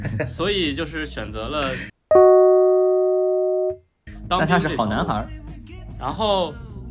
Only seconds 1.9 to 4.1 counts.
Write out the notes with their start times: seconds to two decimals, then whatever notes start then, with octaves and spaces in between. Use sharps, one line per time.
2.11 F#4 D#5